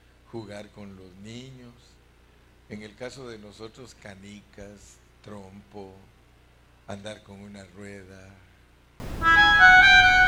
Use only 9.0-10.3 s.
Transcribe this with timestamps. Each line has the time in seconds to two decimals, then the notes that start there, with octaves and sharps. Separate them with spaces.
9.23 E4
9.36 G#5
9.60 F#5
9.82 G5
10.02 F#5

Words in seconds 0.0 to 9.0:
jugar con los niños, en el caso de nosotros, canicas, trompo, andar con una rueda,